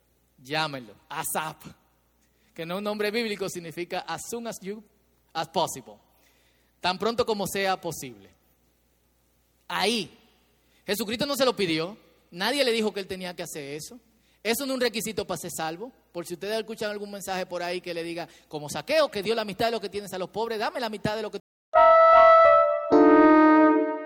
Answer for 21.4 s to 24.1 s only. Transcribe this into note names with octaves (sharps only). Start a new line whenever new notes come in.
E5 F5 A#5
F5 A#5 C#6
D5
D4 D#4 F4 A4